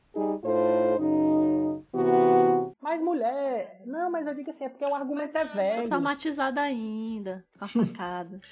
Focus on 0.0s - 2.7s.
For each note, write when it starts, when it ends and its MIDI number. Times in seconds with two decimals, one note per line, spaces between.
0.15 0.33 55
0.15 0.33 63
0.15 0.33 68
0.44 0.96 45
0.44 0.96 63
0.44 0.96 65
0.44 0.96 69
0.44 0.96 72
0.98 1.76 42
0.98 1.76 49
0.98 1.76 63
1.95 2.66 48
1.95 2.66 52
1.95 2.66 59
1.95 2.66 66